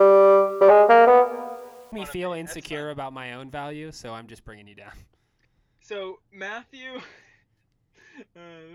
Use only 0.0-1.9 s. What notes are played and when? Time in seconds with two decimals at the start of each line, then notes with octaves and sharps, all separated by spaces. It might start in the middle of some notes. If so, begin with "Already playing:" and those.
Already playing: G3
0.61 G3
0.69 G#3
0.89 A#3
1.07 B3